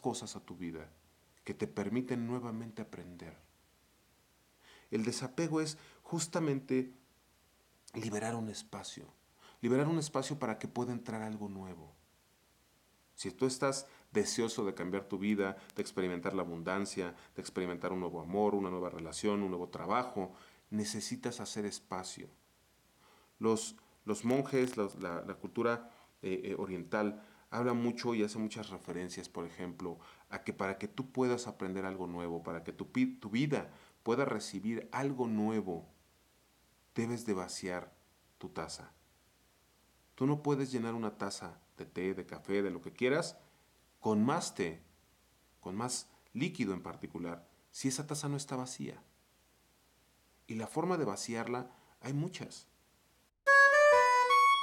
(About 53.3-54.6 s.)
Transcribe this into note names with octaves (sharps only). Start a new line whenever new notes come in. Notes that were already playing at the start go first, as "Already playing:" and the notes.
C#5
D5
B4
C#6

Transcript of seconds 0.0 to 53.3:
cosas a tu vida que te permiten nuevamente aprender. El desapego es justamente liberar un espacio, liberar un espacio para que pueda entrar algo nuevo. Si tú estás deseoso de cambiar tu vida, de experimentar la abundancia, de experimentar un nuevo amor, una nueva relación, un nuevo trabajo, necesitas hacer espacio. Los, los monjes, la, cultura eh, eh, oriental, habla mucho y hace muchas referencias, por ejemplo, a que para que tú puedas aprender algo nuevo, para que tu, tu vida pueda recibir algo nuevo, debes de vaciar tu taza. Tú no puedes llenar una taza de té, de café, de lo que quieras, con más té, con más líquido en particular, si esa taza no está vacía. Y la forma de vaciarla hay muchas.